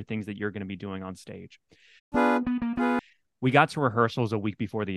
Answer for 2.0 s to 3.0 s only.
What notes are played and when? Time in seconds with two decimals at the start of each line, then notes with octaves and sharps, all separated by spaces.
2.14 B3 D4 F4 G#4 B4
2.47 B3
2.62 A#3
2.77 B3 F4 G#4 B4